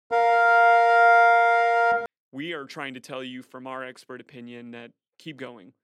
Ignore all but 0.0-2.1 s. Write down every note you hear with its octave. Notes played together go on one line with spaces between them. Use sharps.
A#4 F5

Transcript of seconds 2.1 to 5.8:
we are trying to tell you from our expert opinion that keep going.